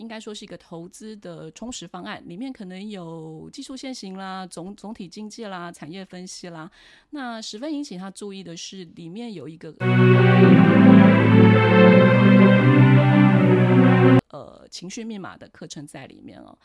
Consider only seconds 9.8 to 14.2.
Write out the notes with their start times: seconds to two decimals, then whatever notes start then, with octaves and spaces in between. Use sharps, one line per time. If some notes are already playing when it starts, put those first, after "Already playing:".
Already playing: B2 F#3 F#4
10.05 G4
10.40 A2 E3 G3 C4
10.75 E4
11.11 A2 F#3 A4
11.47 C5
11.82 B2 G3 C5
12.18 C5
12.53 C3 G3 D4
13.24 B2 F#3
13.60 C4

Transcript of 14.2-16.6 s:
呃，情绪密码的课程在里面哦。